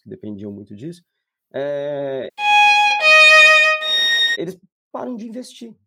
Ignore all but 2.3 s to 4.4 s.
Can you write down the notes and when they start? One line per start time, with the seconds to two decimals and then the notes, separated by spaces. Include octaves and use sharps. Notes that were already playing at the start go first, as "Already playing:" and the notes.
2.42 G#5
3.01 D#5
3.84 A#6